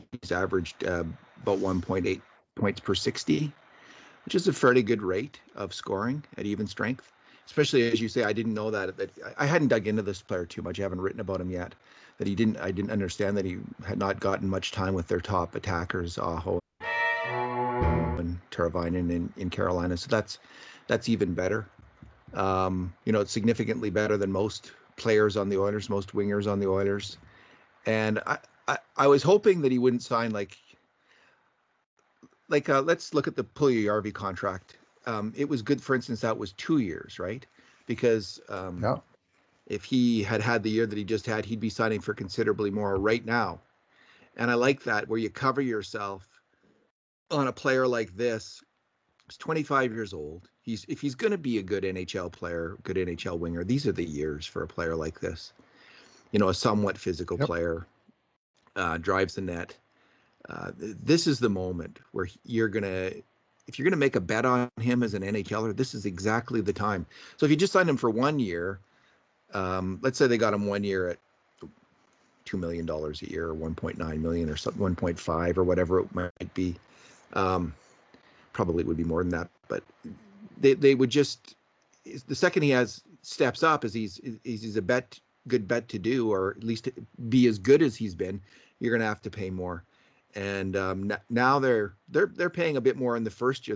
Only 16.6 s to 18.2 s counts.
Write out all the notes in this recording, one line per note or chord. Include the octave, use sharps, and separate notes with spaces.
A#4 D5 E5
B2
E2 A#2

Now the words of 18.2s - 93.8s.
and Teravainen in, in Carolina. So that's that's even better. Um, you know, it's significantly better than most players on the Oilers, most wingers on the Oilers. And I, I, I was hoping that he wouldn't sign like like uh, let's look at the Puljujarvi contract. Um, it was good, for instance, that was two years, right? Because um, yeah. if he had had the year that he just had, he'd be signing for considerably more right now. And I like that where you cover yourself on a player like this. He's 25 years old. He's if he's going to be a good NHL player, good NHL winger, these are the years for a player like this. You know, a somewhat physical yep. player, uh, drives the net. Uh, this is the moment where you're going to if you're going to make a bet on him as an NHLer, this is exactly the time. So if you just sign him for one year, um, let's say they got him one year at two million dollars a year, or 1.9 million, or something, 1.5, or whatever it might be. Um, probably it would be more than that, but they they would just the second he has steps up as he's he's a bet good bet to do, or at least be as good as he's been, you're going to have to pay more and um, n- now they're they're they're paying a bit more in the first year